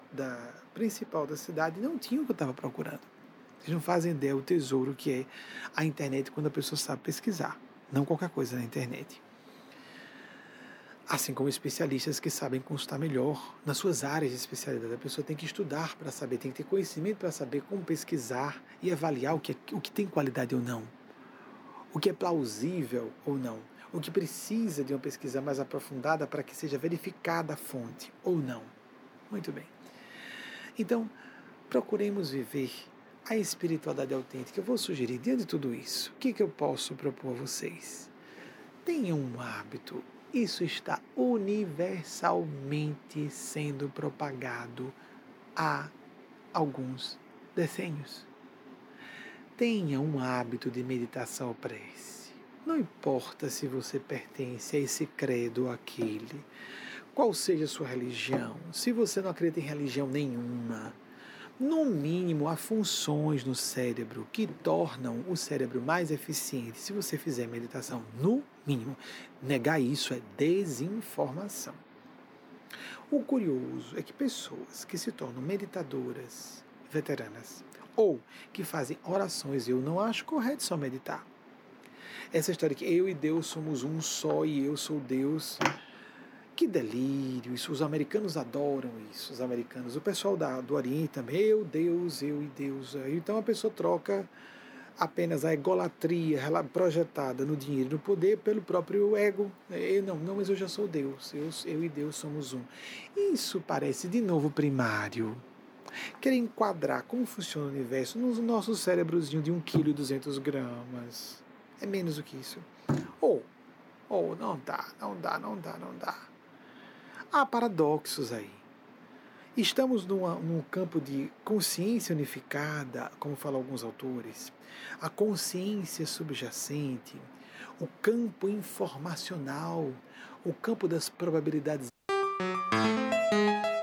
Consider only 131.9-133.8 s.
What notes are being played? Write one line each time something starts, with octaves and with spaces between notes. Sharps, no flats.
G4
D6
F#3
D6
A2
A3
C4
E5
G#3
G#5
E5